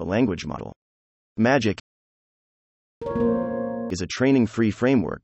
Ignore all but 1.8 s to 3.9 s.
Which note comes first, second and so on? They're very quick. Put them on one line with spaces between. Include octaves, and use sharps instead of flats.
A#4 C#5 F4 A#3 C5